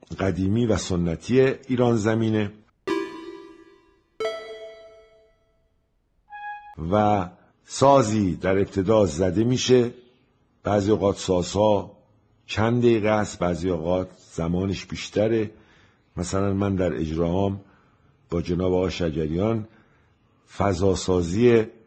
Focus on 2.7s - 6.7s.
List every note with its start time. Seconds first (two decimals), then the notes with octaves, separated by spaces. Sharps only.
2.87 E4 F4 G4
4.20 A4 E5
6.30 G#5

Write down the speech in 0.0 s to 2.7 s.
قدیمی و سنتی ایران زمینه